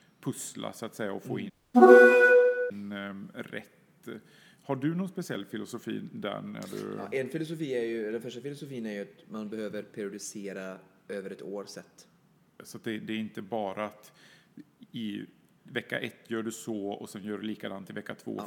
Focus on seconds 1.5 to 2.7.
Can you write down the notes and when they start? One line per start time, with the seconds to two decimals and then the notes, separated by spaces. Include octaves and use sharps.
1.75 B3
1.81 F#4
1.87 B4